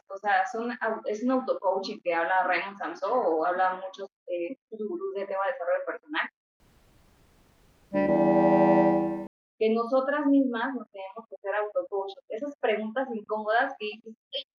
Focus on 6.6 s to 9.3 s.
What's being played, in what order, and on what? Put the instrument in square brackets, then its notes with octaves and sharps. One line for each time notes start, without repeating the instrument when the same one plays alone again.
[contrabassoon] D2 [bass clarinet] G3
[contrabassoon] E2 [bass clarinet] G3